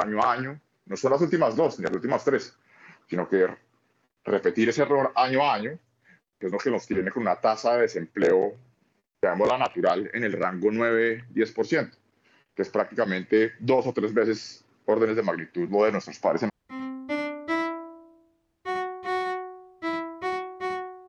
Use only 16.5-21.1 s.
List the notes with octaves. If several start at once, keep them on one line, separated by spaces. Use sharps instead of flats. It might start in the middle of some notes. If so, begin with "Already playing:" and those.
C4
D4
E4
F#4
F#4
E4
F#4
F#4